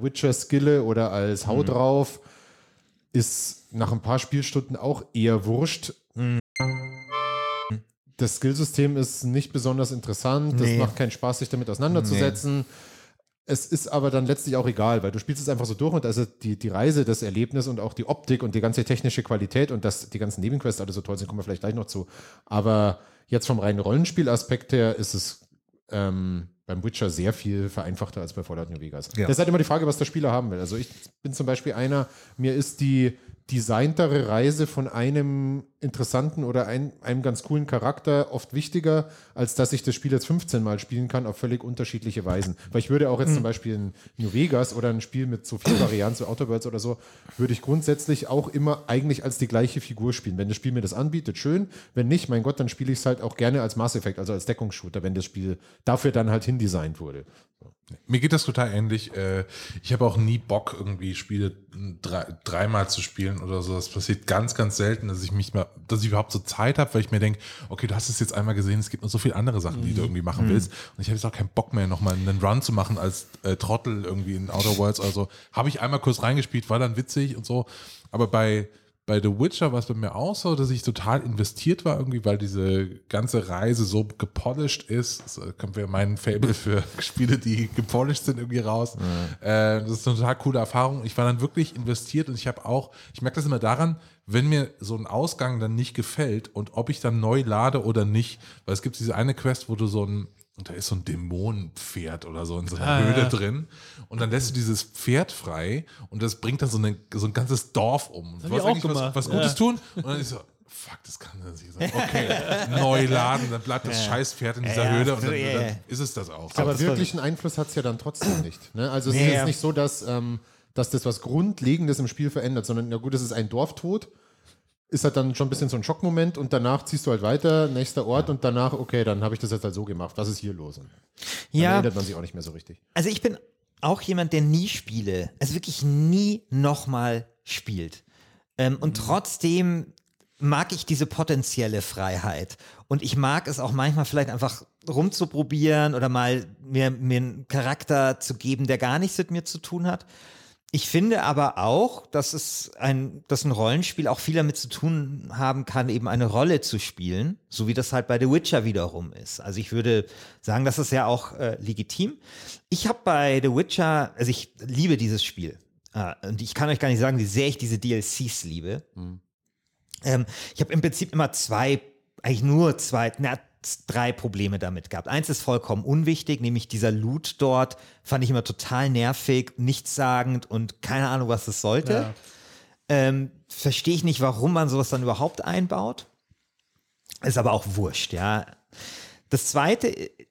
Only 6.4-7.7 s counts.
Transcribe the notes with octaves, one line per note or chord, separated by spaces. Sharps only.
C3 C7
A4 D5 C6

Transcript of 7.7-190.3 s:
Das Skillsystem ist nicht besonders interessant. Das Nee. macht keinen Spaß, sich damit auseinanderzusetzen. Es ist aber dann letztlich auch egal, weil du spielst es einfach so durch und also die, die Reise, das Erlebnis und auch die Optik und die ganze technische Qualität und dass die ganzen Nebenquests alle so toll sind, kommen wir vielleicht gleich noch zu. Aber jetzt vom reinen Rollenspielaspekt her ist es ähm, beim Witcher sehr viel vereinfachter als bei Fallout New Vegas. Ja. Das ist halt immer die Frage, was der Spieler haben will. Also ich bin zum Beispiel einer, mir ist die designtere Reise von einem interessanten oder ein, einem ganz coolen Charakter oft wichtiger, als dass ich das Spiel jetzt 15 Mal spielen kann auf völlig unterschiedliche Weisen. Weil ich würde auch jetzt zum Beispiel in New Vegas oder ein Spiel mit so viel Varianten, so Outer Worlds oder so, würde ich grundsätzlich auch immer eigentlich als die gleiche Figur spielen. Wenn das Spiel mir das anbietet, schön. Wenn nicht, mein Gott, dann spiele ich es halt auch gerne als Mass Effect, also als Deckungsshooter, wenn das Spiel dafür dann halt hindesignt wurde. Mir geht das total ähnlich. Äh, Ich habe auch nie Bock, irgendwie Spiele drei, dreimal zu spielen oder so. Das passiert ganz, ganz selten, dass ich mich mal, dass ich überhaupt so Zeit habe, weil ich mir denke, okay, du hast es jetzt einmal gesehen, es gibt noch so viele andere Sachen, die du irgendwie machen willst. Und ich habe jetzt auch keinen Bock mehr, nochmal einen Run zu machen als äh, Trottel irgendwie in Outer Worlds. Also habe ich einmal kurz reingespielt, war dann witzig und so. Aber bei bei The Witcher war es bei mir auch so, dass ich total investiert war irgendwie, weil diese ganze Reise so gepolished ist. Das äh, kommt mir mein Fable für Spiele, die gepolished sind, irgendwie raus. Äh, das ist eine total coole Erfahrung. Ich war dann wirklich investiert und ich habe auch, ich merke das immer daran, wenn mir so ein Ausgang dann nicht gefällt und ob ich dann neu lade oder nicht, weil es gibt diese eine Quest, wo du so ein und da ist so ein Dämonenpferd oder so in so einer Ah, Höhle ja. drin. Und dann lässt du dieses Pferd frei und das bringt dann so, eine, so ein ganzes Dorf um. Du hab ich wolltest auch eigentlich was, was Gutes ja. tun. Und dann ist so, fuck, das kann das nicht sein. Okay, neu laden, dann bleibt das scheiß Pferd in dieser Ja, Höhle und dann, ja, ja. dann ist es das auch. Aber das wirklichen Einfluss hat es ja dann trotzdem nicht. Ne? Also es Nee, ist ja. jetzt nicht so, dass, ähm, dass das was Grundlegendes im Spiel verändert, sondern ja gut, es ist ein Dorftod, ist halt dann schon ein bisschen so ein Schockmoment und danach ziehst du halt weiter, nächster Ort und danach, okay, dann habe ich das jetzt halt so gemacht. Was ist hier los? Und dann Ja, erinnert man sich auch nicht mehr so richtig. also ich bin auch jemand, der nie Spiele, also wirklich nie nochmal spielt. Ähm, und trotzdem mag ich diese potenzielle Freiheit. Und ich mag es auch manchmal vielleicht einfach rumzuprobieren oder mal mir, mir einen Charakter zu geben, der gar nichts mit mir zu tun hat. Ich finde aber auch, dass es ein, dass ein Rollenspiel auch viel damit zu tun haben kann, eben eine Rolle zu spielen, so wie das halt bei The Witcher wiederum ist. Also ich würde sagen, das ist ja auch äh, legitim. Ich habe bei The Witcher, also ich liebe dieses Spiel. Äh, und ich kann euch gar nicht sagen, wie sehr ich diese DLCs liebe. Ähm, ich habe im Prinzip immer zwei, eigentlich nur zwei, na, drei Probleme damit gehabt. Eins ist vollkommen unwichtig, nämlich dieser Loot dort fand ich immer total nervig, nichtssagend und keine Ahnung, was es sollte. Ja. Ähm, Verstehe ich nicht, warum man sowas dann überhaupt einbaut. Ist aber auch wurscht, ja. Das zweite,